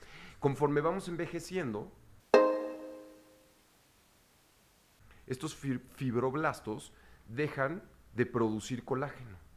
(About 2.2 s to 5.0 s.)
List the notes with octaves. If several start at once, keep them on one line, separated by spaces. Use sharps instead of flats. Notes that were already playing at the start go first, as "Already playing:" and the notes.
D#4 C5